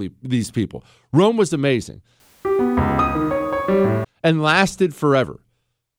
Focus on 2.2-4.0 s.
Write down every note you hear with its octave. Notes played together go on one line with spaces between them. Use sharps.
G4
B3
C#2
D#6
D#3
C#5
C#5
G3
A2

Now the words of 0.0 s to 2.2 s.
these people?" Rome was amazing